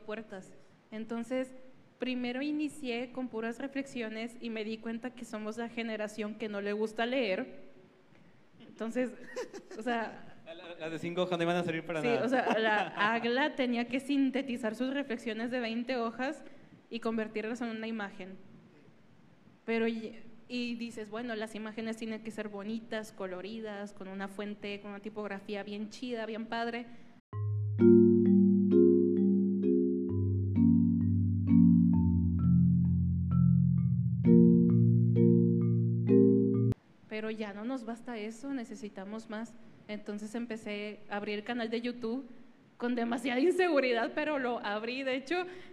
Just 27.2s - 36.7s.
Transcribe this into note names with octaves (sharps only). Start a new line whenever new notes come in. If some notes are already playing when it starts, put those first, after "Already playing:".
G#2
G3 A#3 F4
G3
C4 F4 G#4
G3
C4 F4 G#4
G2
F3 A#3 C#4
G2
F3 A#3 C#4
F2
C3 F3
F2
C3 F3
A#2
F3 A#3 F4 A#4
A#2
F3 A#3 F4 A#4
A#2
G#3 C4 G4 A#4
A#2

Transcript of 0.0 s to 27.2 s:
puertas. Entonces, primero inicié con puras reflexiones y me di cuenta que somos la generación que no le gusta leer. Entonces, o sea, La- la- Las de cinco hojas no iban a servir para Sí, nada. o sea, la Agla tenía que sintetizar sus reflexiones de 20 hojas y convertirlas en una imagen. Pero, y, dices, bueno, las imágenes tienen que ser bonitas, coloridas, con una fuente, con una tipografía bien chida, bien padre,